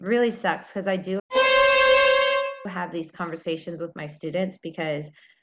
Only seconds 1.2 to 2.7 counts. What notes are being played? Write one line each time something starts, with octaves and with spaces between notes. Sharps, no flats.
C5 C#5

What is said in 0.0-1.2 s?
really sucks because I do